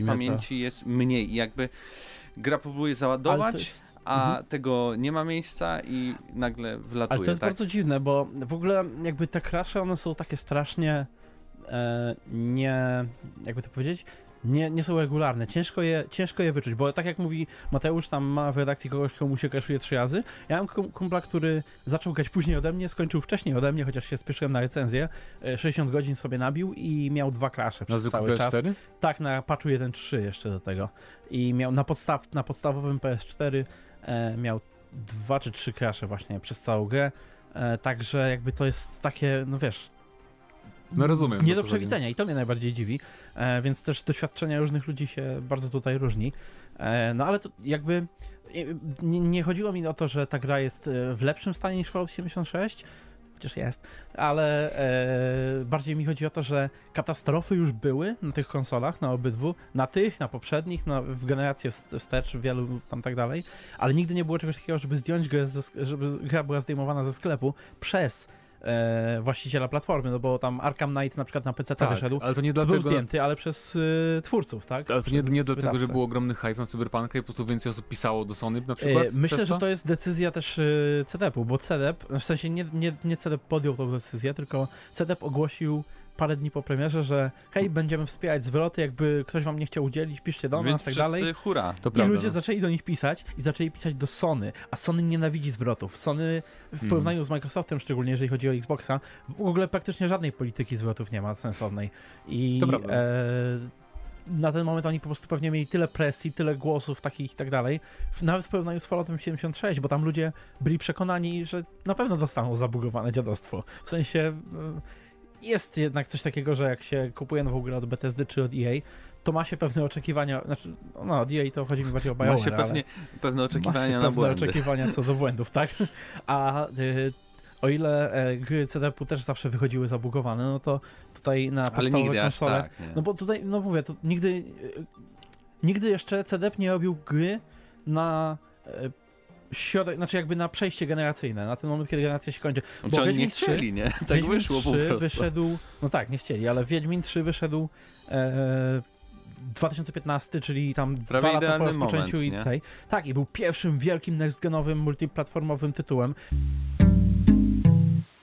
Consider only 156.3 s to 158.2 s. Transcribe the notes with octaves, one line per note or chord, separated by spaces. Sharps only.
C#2
B1 G2 F3 G3
G1 G#3 C4 D4
G#2 C#3 E3